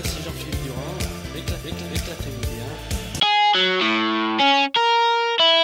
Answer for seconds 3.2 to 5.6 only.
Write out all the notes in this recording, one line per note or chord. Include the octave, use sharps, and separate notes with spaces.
G#4
F#3
A2
C#4
A#4
E4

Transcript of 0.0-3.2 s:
c'est Jean-Philippe Durand. Éclatez, éclatez, éclatez-vous bien.